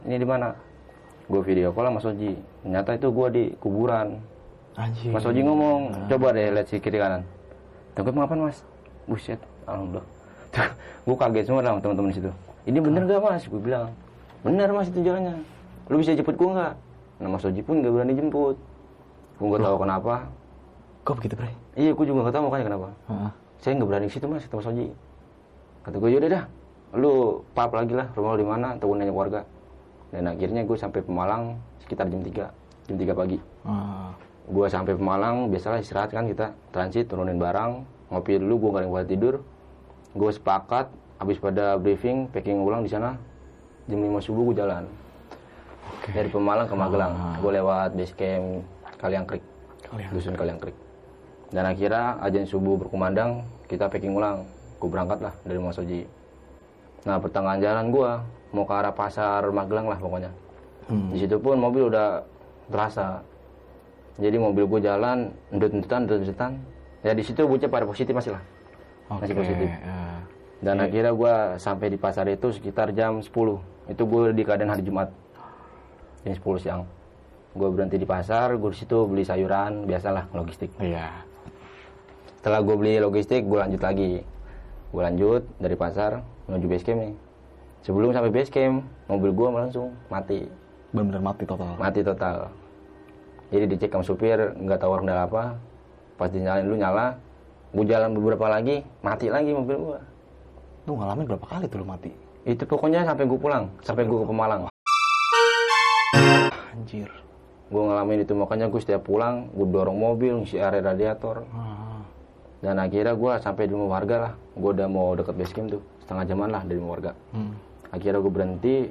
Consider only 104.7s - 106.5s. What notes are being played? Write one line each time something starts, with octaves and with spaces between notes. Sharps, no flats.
D6 E6
A#4 F#6 G6
A5 C6 C#6
A#2 C#3 F4 A#5 G6 E7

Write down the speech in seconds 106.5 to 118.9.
Wah, anjir. gue ngalamin itu makanya gue setiap pulang gue dorong mobil ngisi area radiator. Ah. dan akhirnya gue sampai di rumah warga lah. Gue udah mau deket base camp tuh setengah jaman lah dari rumah warga. Hmm. akhirnya gue berhenti